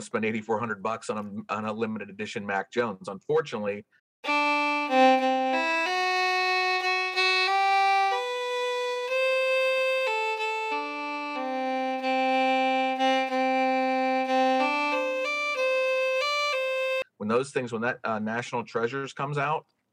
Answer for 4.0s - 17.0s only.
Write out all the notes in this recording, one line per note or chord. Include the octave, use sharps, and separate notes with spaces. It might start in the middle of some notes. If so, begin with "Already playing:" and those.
D4
C4
C4
E4
F#4
F#4
F#4
G4
B4
C5
A4
A4
D4
C4
C4
C4
C4
C4
D4
C5
D5
C5
D5
C5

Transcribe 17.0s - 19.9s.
when those things, when that uh, National Treasures comes out,